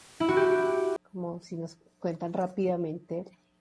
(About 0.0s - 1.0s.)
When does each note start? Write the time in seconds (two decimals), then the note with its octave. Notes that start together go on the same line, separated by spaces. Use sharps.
0.20 E4
0.28 F#4
0.37 G4